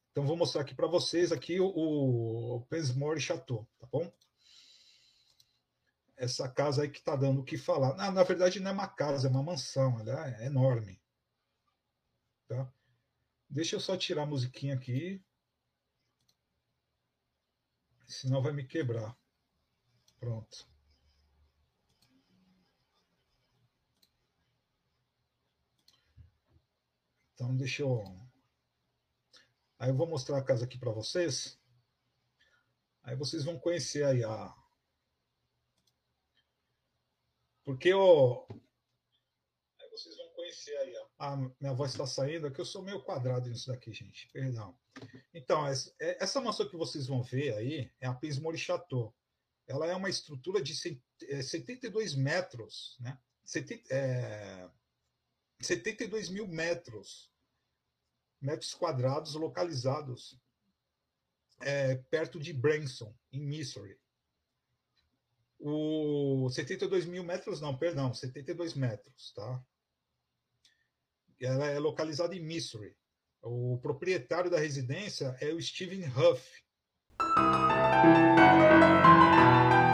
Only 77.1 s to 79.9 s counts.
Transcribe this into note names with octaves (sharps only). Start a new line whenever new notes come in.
E6
C2 D#6
D#6
C3 A5
A5
G5
E3
A5
F#1 F#5
D#5
F#1
E5
E2 C6
B5
A5
B2 B5
A5
G5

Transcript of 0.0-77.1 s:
Então vou mostrar aqui para vocês aqui o, o Pensmore Chateau, tá bom? Essa casa aí que está dando o que falar. Na verdade não é uma casa, é uma mansão, ela é enorme. Tá? Deixa eu só tirar a musiquinha aqui. Senão vai me quebrar. Pronto. Então deixa eu Aí eu vou mostrar a casa aqui para vocês. Aí vocês vão conhecer aí a. Porque o. Aí vocês vão conhecer aí, ó. Ah, minha voz está saindo, é que eu sou meio quadrado nisso daqui, gente. Perdão. Então, é, essa mansão que vocês vão ver aí é a Pismori Chateau. Ela é uma estrutura de 72 é, metros, né? 72 mil metros, metros quadrados localizados é, perto de Branson, em Missouri. O 72 mil metros, não, perdão, 72 metros, tá? Ela é localizada em Missouri. O proprietário da residência é o Steven Huff.